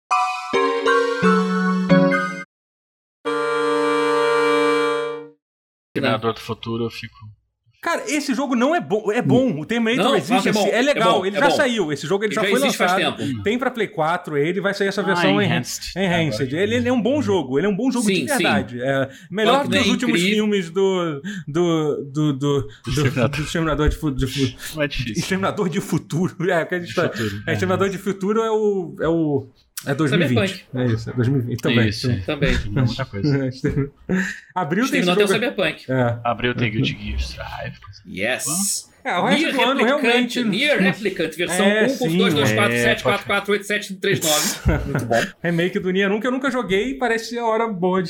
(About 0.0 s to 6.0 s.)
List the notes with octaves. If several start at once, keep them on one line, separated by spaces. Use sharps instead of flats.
F#5 B5 C6 D6 E6 D#7
C#4 G4 A#4 C6
A#4 B4 C6 C#6 F6 G6
F#3 A4 C#6 E6 F#6
E3 F#3 C#4 C#5
D#6 F#6 G6 C7
D3 D4 A#4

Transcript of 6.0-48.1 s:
Exterminador do Futuro eu fico. Cara, esse jogo não é bom. É bom. O Terminator Não, Resistance é bom, é legal. é bom, ele é já bom. saiu. Esse jogo ele Ele já, já foi existe faz lançado. tempo. Tem pra Play 4 ele, vai sair essa Ah, versão Enhanced. Enhanced. Ele, ele é um bom jogo. Ele é um bom jogo Sim, de verdade. É melhor que é últimos incrível. filmes do. do. do. do. do, Exterminador. do Exterminador de, fu- de, fu- Não é difícil. Exterminador de Futuro. É, que a gente tá- Futuro, é, Exterminador de Futuro é o. É o. É 2020. Cyberpunk. É isso, é 2020 também. Isso. Também. É muita coisa. Abril tem esse Não tem o jogo. Cyberpunk. É. Abriu tem Guilty Gear Strive. Yes. É, o resto Nier do ano Replicant, realmente. Nier Replicant, versão É, 1 sim, com 2, 2, 4, é, 7, pode- 4, 4, 8, 7, 3, 9. Muito bom. Remake do Nier 1 que eu nunca joguei e parece ser a hora boa de